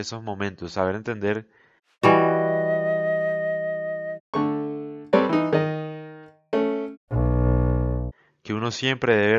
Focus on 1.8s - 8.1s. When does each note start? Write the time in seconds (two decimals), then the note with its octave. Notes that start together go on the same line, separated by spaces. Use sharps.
2.03 E3 G3 F#4 D#5
4.34 D3 A3 C#6
5.13 G3 C4 A4 B4 C#5 D5
5.29 E3 D#4
5.53 D#3 D#5
6.53 A3 C#4
7.10 B1